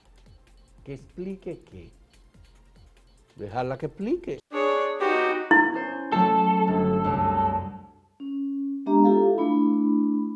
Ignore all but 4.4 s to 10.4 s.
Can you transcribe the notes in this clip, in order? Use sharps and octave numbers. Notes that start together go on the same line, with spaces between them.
D4 G#4 C#5
B3 D#4 F#4 G4
B3 E4
C#4 C5
F#3 A3 A4
G1
C2 F#2
C#4
G#3 B3 D4 G4 E5 A#5
E4 F4 G4 A4 E5 F5
A3 D4 E4 B5